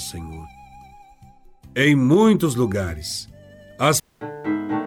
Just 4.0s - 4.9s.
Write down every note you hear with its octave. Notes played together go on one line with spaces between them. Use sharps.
D3
G#2 B3 C5 E5
D3 D#3 A3 D4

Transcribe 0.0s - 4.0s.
Senhor. Em muitos lugares, as